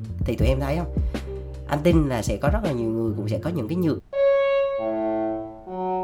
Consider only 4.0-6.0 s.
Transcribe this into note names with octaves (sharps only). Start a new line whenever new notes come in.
C#5
A2
F#3